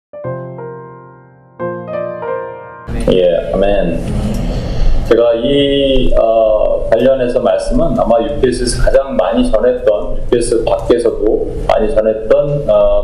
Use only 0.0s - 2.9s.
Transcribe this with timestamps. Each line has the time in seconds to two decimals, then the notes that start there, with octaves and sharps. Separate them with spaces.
0.13 D5
0.24 C3 F3 C5
0.58 A#4
1.59 A#2 F3 C5
1.88 D#5
1.93 D5
2.22 A#4
2.27 C5